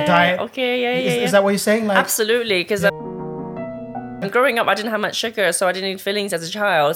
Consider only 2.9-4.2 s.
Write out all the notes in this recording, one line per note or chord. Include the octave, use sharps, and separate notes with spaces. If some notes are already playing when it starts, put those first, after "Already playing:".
Already playing: D#3 A#4
F#3 A#3
D#3 A#4
F#3 A#3
B2 E5
A#3
B2 F#5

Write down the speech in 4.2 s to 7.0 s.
um, growing up, I didn't have much sugar, so I didn't need fillings as a child.